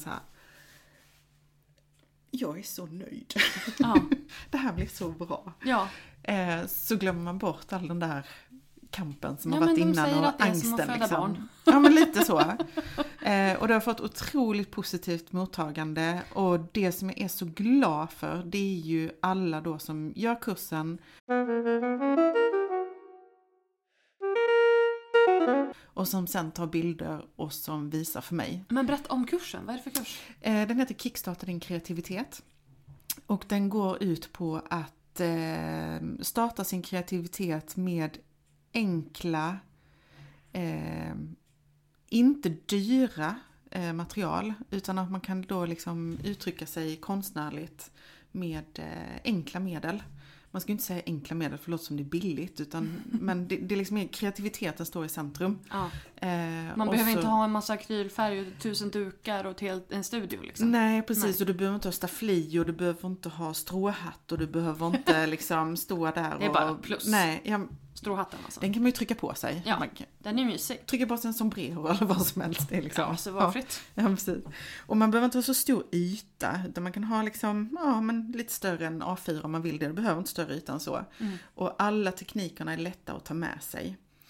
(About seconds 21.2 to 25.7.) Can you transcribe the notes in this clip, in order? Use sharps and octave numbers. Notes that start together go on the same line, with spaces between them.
B3
A#3
A#3
B3
C#4
E4
A#4
G4
F#4
G4
A#4
A#4
A#4
F#4
E4
B3
C#4